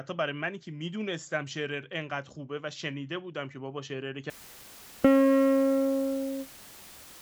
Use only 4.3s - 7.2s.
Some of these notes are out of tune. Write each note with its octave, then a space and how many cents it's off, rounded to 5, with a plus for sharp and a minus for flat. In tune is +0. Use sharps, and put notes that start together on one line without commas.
C#4 -40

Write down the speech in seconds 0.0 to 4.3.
حتی برای منی که می‌دونستم شرر انقدر خوبه و شنیده بودم که بابا شرر یکی